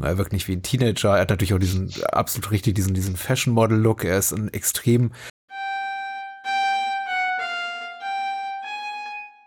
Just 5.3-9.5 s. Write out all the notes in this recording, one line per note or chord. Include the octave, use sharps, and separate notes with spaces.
G5
G5
F#5
F5
G5
G#5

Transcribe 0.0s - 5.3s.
Er wirkt nicht wie ein Teenager. Er hat natürlich auch diesen absolut richtig diesen diesen Fashion Model Look. Er ist ein extrem